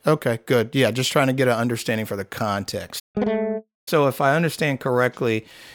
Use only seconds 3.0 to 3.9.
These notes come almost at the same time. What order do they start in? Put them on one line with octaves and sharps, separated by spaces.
G#3 B3 A3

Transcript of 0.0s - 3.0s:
Okay. Good. Yeah. Just trying to get an understanding for the context.